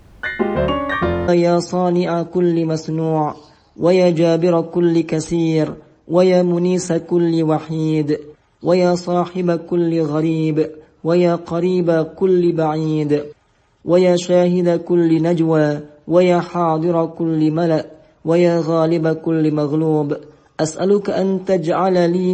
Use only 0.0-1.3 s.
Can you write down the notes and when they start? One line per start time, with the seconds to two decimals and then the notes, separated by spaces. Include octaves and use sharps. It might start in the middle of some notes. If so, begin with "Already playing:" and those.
0.23 F#6 A6 A#6 C7
0.39 G#3 F4 G4
0.55 D2 F#3 C5 D5 E5
0.68 C#4 D4 C#6 F7
0.89 C#6 D6 G6 A6 A#6
1.01 F1 F4 D5